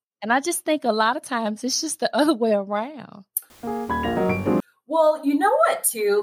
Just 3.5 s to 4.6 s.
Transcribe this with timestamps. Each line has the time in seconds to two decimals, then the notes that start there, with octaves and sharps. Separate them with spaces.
3.63 A#3 G#4
3.89 D#1 B5 G#6
4.03 A#1 A#3 F4 A#6 F7
4.16 F#3 A#4 D#5
4.28 G1 D7
4.46 D#3 F3 F#3 G#3 C4 D4